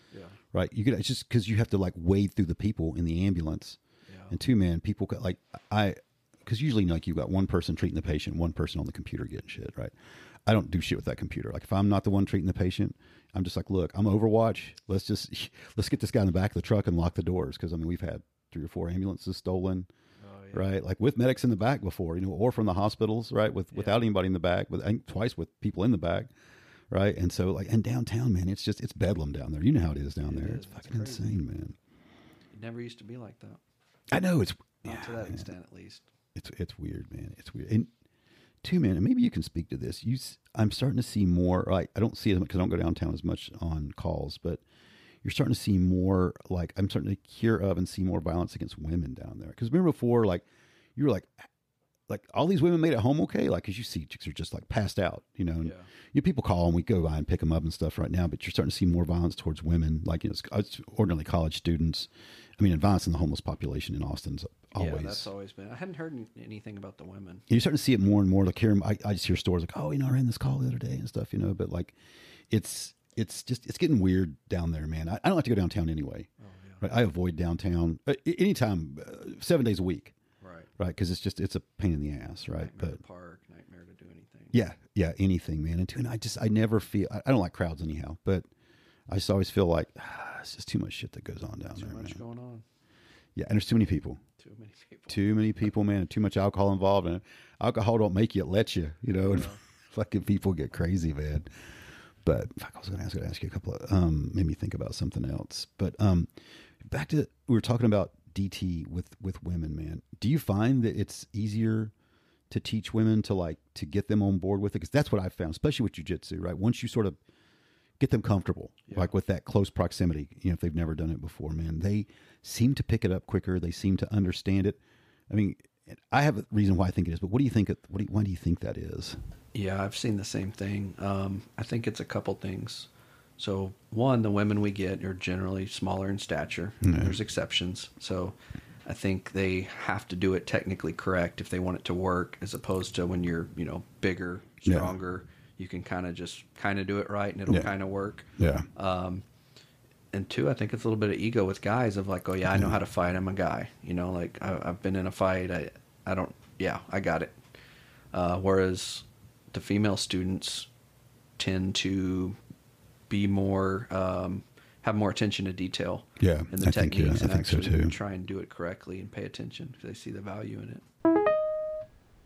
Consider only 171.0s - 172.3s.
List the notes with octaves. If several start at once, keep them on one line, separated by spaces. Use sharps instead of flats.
E4
G#4
D#5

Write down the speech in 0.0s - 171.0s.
Yeah. Right? You get it's just because you have to like wade through the people in the ambulance, Yeah. and two man people got like I because usually like you've got one person treating the patient, one person on the computer getting shit, right? I don't do shit with that computer. Like if I'm not the one treating the patient, I'm just like, look, I'm Overwatch. Let's just let's get this guy in the back of the truck and lock the doors because I mean we've had three or four ambulances stolen, oh, right? Like with medics in the back before, you know, or from the hospitals, right? With without anybody in the back, with I think twice with people in the back, right? And so like and downtown, man, it's just it's bedlam down there. You know how it is down there. It's fucking insane, man. It never used to be like that. I know it's Not to that extent, at least. it's it's weird, man. It's weird. And two, man, and maybe you can speak to this. You, I'm starting to see more. Like I don't see it because I don't go downtown as much on calls, but you're starting to see more. Like I'm starting to hear of and see more violence against women down there. Because remember before, like you were like. Like all these women made it home okay, like because you see chicks are just like passed out, you know. And Yeah. you people call and we go by and pick them up and stuff right now, but you're starting to see more violence towards women, like you know, it's, it's ordinarily college students. I mean, violence in the homeless population in Austin's always Yeah, that's always been. I hadn't heard anything about the women. you're starting to see it more and more. Like here, I, I just hear stories like, "Oh, you know, I ran this call the other day and stuff," you know. But like, it's it's just it's getting weird down there, man. I, I don't like to go downtown anyway. Right? I avoid downtown uh, anytime, uh, seven days a week. Right. Because it's just it's a pain in the ass, right? Nightmare But park, nightmare to do anything. yeah, yeah, anything, man. And, two, and I just I never feel I, I don't like crowds anyhow, but I just always feel like ah, it's just too much shit that goes on down Too there, Too much man. going on. Yeah, and there's too many people. Too many people. Too many people, man. and Too much alcohol involved, and alcohol don't make you; it lets you. You know, and fucking people get crazy, man. But fuck, I was going to ask, gonna ask you a couple of um, made me think about something else. But um, back to we were talking about DT with with women, man. Do you find that it's easier to teach women to like to get them on board with it? Because that's what I found, especially with jujitsu, right? Once you sort of get them comfortable, like with that close proximity. You know, if they've never done it before, man, they seem to pick it up quicker. They seem to understand it. I mean, I have a reason why I think it is, but what do you think? it- What do you, why do you think that is? Yeah, I've seen the same thing. Um, I think it's a couple things. So, one, the women we get are generally smaller in stature. There's exceptions. So, I think they have to do it technically correct if they want it to work, as opposed to when you're, you know, bigger, Yeah. stronger. You can kind of just kind of do it right, and it'll Yeah. kind of work. Yeah, Um, and two, I think it's a little bit of ego with guys of like, oh yeah, I know how to fight. I'm a guy. You know, like I, I've been in a fight. I, I don't. Yeah, I got it. Uh, whereas the female students tend to be more, um, have more attention to detail. Yeah, in the I think, yeah, techniques I and think so, too. try and do it correctly and pay attention because they see the value in it.